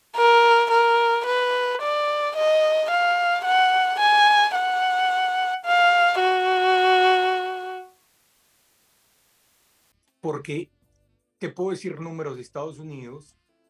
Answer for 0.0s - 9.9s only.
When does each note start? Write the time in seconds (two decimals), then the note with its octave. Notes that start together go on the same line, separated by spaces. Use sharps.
0.16 A#4
0.71 A#4
1.26 B4
1.81 D5
2.36 D#5
2.90 F5
3.45 F#5
4.00 G#5
4.55 F#5
5.65 F5
6.20 F#4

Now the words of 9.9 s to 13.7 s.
porque te puedo decir números de Estados Unidos,